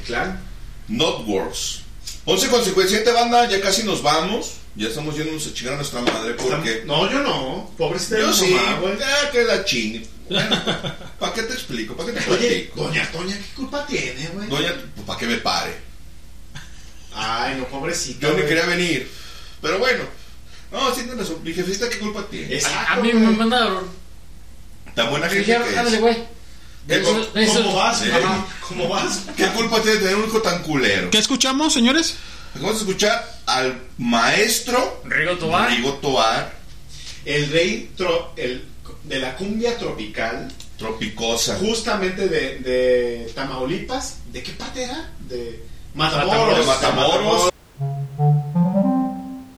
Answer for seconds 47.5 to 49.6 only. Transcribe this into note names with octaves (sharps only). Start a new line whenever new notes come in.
C#3
D3
F3
F#3
G3
C4